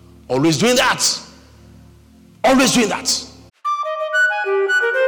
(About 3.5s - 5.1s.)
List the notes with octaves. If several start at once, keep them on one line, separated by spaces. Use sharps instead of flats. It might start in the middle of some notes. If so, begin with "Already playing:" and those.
D6
D#5
D#5
F#6
G#5
G4
F#6
A#4
C5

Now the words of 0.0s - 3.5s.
Always doing that. Always doing that.